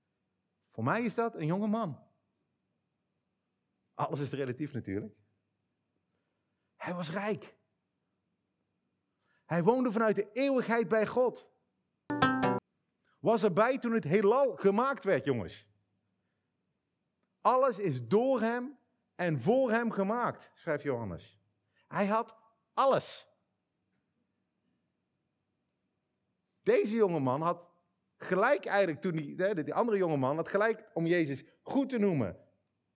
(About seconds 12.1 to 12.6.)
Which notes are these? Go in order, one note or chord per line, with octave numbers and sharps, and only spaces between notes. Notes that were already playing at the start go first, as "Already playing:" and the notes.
Already playing: B2 G3 D4
C4
B2 G3